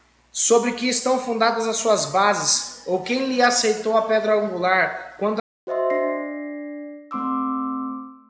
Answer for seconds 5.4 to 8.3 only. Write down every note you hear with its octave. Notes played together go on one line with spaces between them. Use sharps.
F#4 C5 D#5 E5 C6
D4 D5 A#6 C7
A3 C4 C6 D6 E6